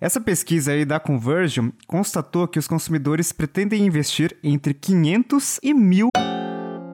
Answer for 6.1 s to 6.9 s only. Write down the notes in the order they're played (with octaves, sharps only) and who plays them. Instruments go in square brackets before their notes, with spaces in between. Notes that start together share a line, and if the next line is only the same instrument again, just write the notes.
[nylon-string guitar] F3 C#4 [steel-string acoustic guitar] A3 G4 [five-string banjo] F#5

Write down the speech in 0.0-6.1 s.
Essa pesquisa aí da Conversion constatou que os consumidores pretendem investir entre 500 e mil